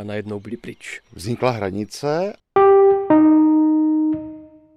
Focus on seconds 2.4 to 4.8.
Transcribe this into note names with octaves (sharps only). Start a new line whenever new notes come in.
G4
D#4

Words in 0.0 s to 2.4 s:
a najednou byly pryč. Vznikla hranice,